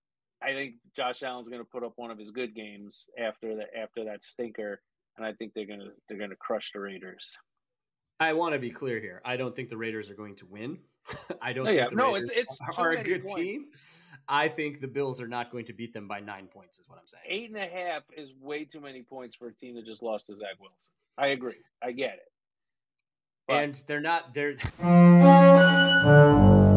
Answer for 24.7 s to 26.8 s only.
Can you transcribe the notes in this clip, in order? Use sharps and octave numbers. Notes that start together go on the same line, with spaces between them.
F3
C#4
F#6
D3
G1